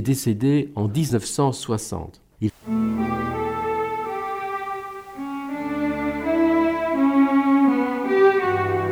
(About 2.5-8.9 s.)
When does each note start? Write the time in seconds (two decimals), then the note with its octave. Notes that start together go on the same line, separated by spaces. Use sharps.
2.64 E2 B2 A3
3.00 G4
3.36 A4
4.09 G4
5.16 C#4
5.53 D2 D3 D4
6.25 E4
6.97 C#4
7.69 B3
8.05 G4
8.41 G2 E3 F#4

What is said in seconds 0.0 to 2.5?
décédé en 1960. Il